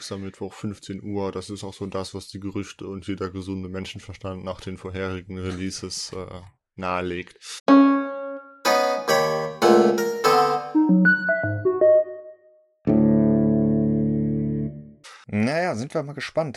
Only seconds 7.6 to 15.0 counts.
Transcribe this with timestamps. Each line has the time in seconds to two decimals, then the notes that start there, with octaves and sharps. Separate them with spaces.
7.68 C#4
8.65 B3 C#4 D#4 B4
9.08 D#2 G4 C#5 B5
9.62 C#2 A#2 A3 F#5
9.98 A#4
10.24 D3 B3 C4 A4
10.74 D#4
10.89 F#3
11.05 F#6
11.29 E5
11.43 G#2
11.65 F#4
11.81 D#5
12.87 D2 A2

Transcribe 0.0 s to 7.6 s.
Sein. Mittwoch, 15 Uhr. Das ist auch so das, was die Gerüchte und jeder gesunde Menschenverstand nach den vorherigen Releases äh, nahelegt.